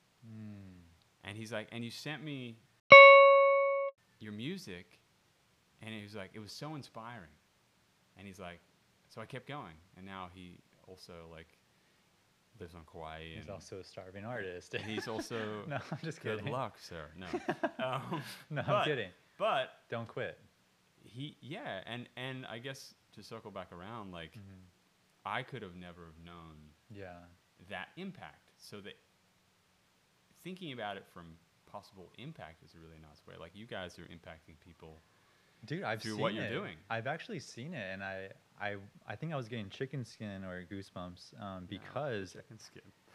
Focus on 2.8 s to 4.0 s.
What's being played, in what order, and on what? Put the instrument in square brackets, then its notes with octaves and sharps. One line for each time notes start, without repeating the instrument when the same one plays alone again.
[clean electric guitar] C#5